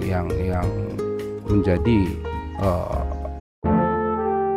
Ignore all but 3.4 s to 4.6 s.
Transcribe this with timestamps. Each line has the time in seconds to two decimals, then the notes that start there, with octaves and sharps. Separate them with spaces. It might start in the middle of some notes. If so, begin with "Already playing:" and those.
3.64 E2 D3 F3 A3 A4
4.17 G4